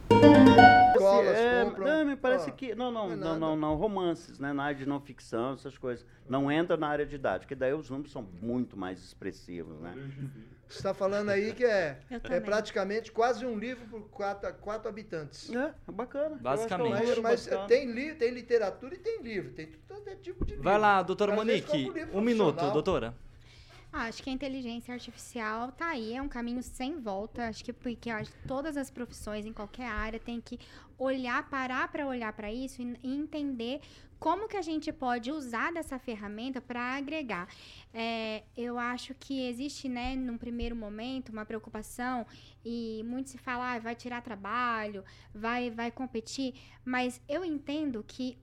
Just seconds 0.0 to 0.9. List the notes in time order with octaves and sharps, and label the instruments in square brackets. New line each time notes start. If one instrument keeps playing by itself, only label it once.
[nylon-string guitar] A#4
D4
C4
A#4
F#5